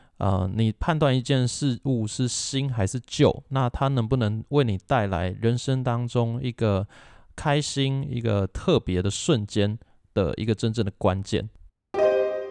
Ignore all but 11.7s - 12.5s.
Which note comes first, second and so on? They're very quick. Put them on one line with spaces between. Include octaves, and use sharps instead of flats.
G4 D#5 C5